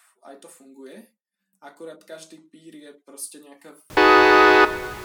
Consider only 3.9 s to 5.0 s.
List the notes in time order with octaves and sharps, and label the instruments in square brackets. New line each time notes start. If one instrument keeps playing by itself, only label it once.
[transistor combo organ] D#4 F#4 G#4 B4 F#5 A5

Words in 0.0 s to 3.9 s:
aj to funguje, akurát každý pír je proste nejaká